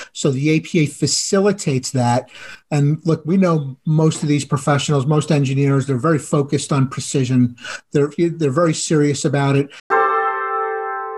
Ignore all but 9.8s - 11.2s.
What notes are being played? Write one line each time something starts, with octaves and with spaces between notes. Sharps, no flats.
G4 A4 C5